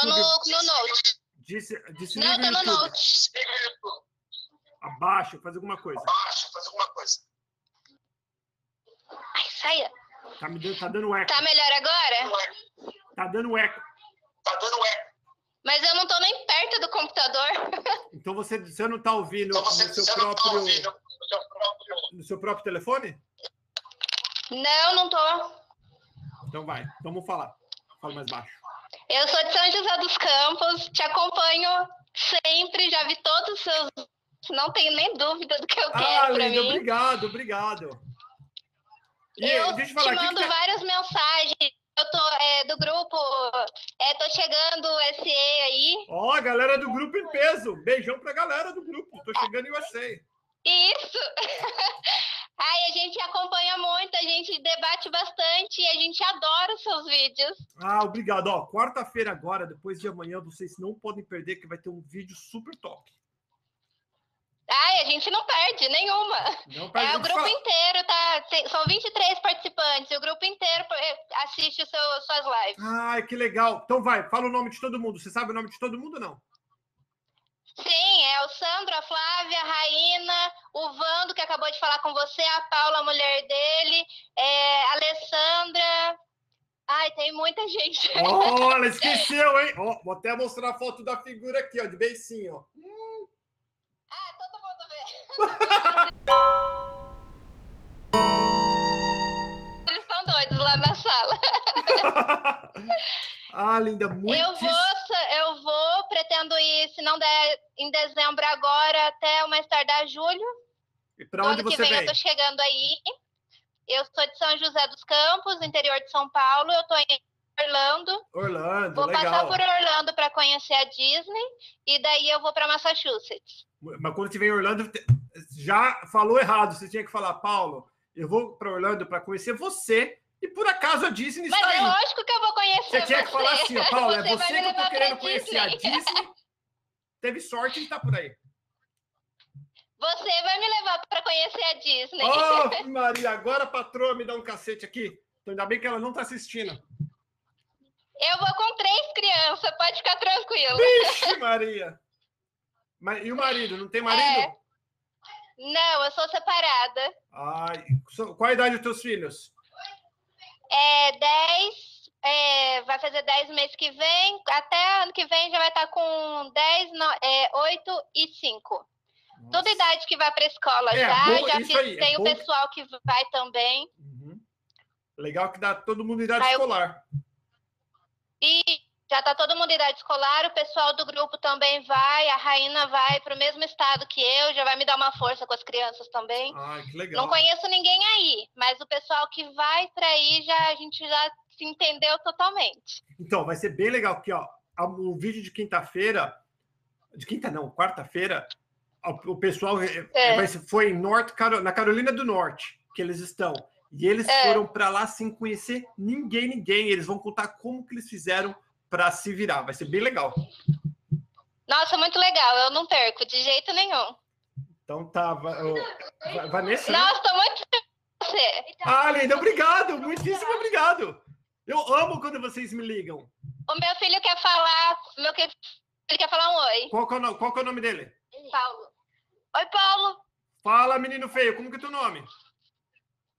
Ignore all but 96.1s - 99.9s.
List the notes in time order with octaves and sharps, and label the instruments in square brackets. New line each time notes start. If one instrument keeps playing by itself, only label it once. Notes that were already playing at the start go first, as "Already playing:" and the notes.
[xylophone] C#5 G5 B5 C6 E6
[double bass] E3 G3 [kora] A3 [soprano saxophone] A#5 [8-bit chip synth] B5